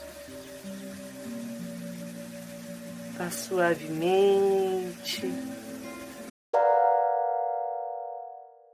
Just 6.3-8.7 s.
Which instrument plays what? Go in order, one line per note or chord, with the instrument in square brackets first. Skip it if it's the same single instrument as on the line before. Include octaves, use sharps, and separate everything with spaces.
[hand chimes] A#4 B4 D5 F5 F#5 A#5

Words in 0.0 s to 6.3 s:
Vá suavemente,